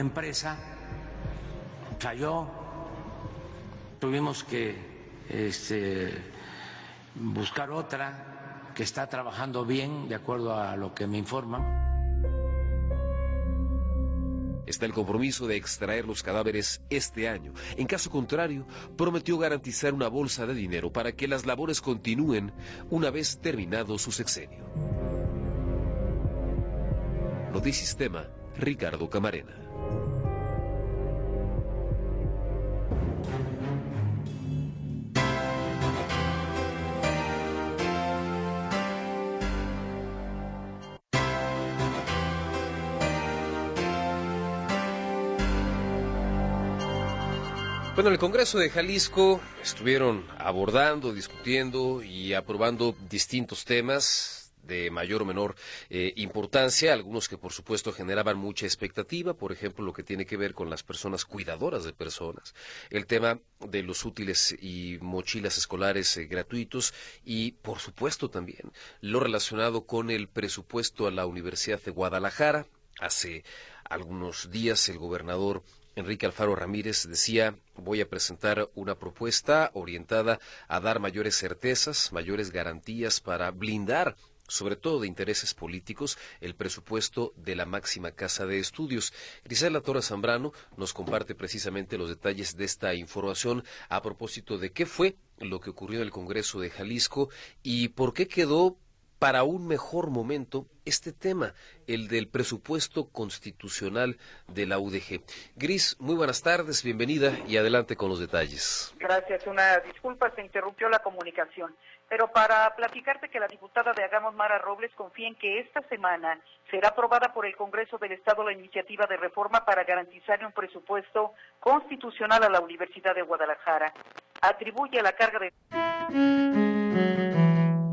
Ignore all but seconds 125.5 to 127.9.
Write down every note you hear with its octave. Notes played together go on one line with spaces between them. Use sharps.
E4
C#4
G#3
F#3
E3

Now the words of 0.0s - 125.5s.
empresa, falló, tuvimos que este, buscar otra que está trabajando bien, de acuerdo a lo que me informan está el compromiso de extraer los cadáveres este año. En caso contrario, prometió garantizar una bolsa de dinero para que las labores continúen una vez terminado su sexenio. Sistema, Ricardo Camarena. Bueno, en el Congreso de Jalisco estuvieron abordando, discutiendo y aprobando distintos temas de mayor o menor eh, importancia, algunos que por supuesto generaban mucha expectativa, por ejemplo lo que tiene que ver con las personas cuidadoras de personas, el tema de los útiles y mochilas escolares eh, gratuitos y por supuesto también lo relacionado con el presupuesto a la Universidad de Guadalajara. Hace algunos días el gobernador Enrique Alfaro Ramírez decía, voy a presentar una propuesta orientada a dar mayores certezas, mayores garantías para blindar sobre todo de intereses políticos, el presupuesto de la máxima casa de estudios. Grisela Torres Zambrano nos comparte precisamente los detalles de esta información a propósito de qué fue lo que ocurrió en el Congreso de Jalisco y por qué quedó para un mejor momento este tema, el del presupuesto constitucional de la UDG. Gris, muy buenas tardes, bienvenida y adelante con los detalles. Gracias, una disculpa, se interrumpió la comunicación. Pero para platicarte que la diputada de Hagamos Mara Robles confía en que esta semana será aprobada por el Congreso del Estado la iniciativa de reforma para garantizar un presupuesto constitucional a la Universidad de Guadalajara. Atribuye la carga de